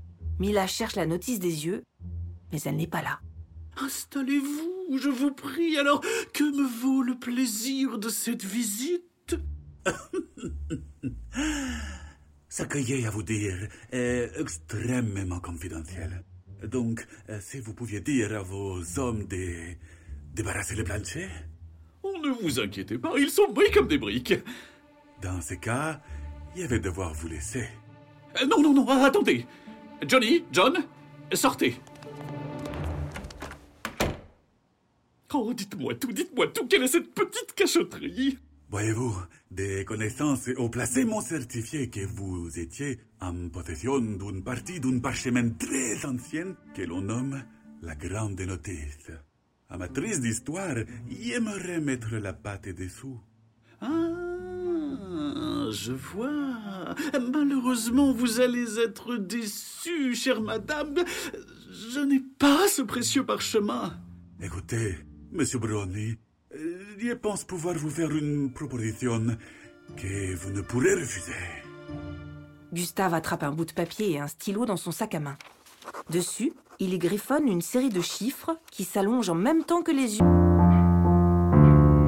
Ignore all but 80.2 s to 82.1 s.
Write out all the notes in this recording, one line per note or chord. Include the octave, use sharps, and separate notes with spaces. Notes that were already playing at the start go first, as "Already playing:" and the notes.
Already playing: F2 D4
F3
F3
D2